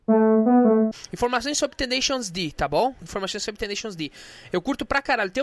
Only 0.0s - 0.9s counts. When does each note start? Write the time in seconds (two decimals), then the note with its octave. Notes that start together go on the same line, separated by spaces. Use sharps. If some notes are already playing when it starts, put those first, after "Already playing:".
0.08 A3
0.46 B3
0.64 A3